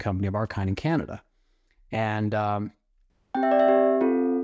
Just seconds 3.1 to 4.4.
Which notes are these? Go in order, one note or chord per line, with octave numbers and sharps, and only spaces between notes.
C4 G4 G5
E5
D5
E5
C4 G4
C4 F4 A4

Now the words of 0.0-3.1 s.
company of our kind in Canada. And um,